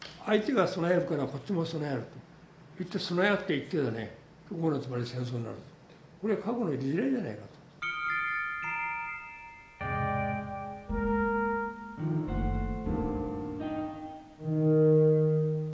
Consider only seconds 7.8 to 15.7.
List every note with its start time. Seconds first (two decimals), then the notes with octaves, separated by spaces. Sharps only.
7.82 D#6 F6 C#7 D7 G7
8.07 A6 C7 D7
8.62 A#5 C7 D7 E7
9.81 E2 G#2 C3 G#3 D5 G5
10.89 G#3 A#3 A#4
11.98 D3 D#3 F3
12.27 F#1 A3 C5 F#5
12.86 G2 A#2 D#3 C4 C#4
13.60 D#4 D#5 G5
14.40 D#3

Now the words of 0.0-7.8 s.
相手が備えるからこっちも備えると。言って備え合っていってだね。ここのつまり戦争になると。これは過去の事例じゃないかと。